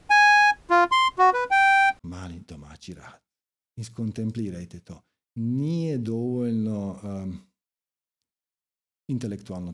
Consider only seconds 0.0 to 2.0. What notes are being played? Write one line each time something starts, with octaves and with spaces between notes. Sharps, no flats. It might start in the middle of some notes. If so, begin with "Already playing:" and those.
G#5
F4
C6
F#4
B4
G5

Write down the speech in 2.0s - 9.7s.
mali domaći rad. Iskontemplirajte to. Nije dovoljno um, intelektualno